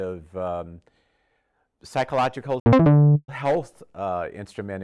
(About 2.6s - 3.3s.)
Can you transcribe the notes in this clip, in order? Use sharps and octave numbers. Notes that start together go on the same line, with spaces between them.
A#2
C4
E3
D3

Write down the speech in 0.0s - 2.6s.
of um, psychological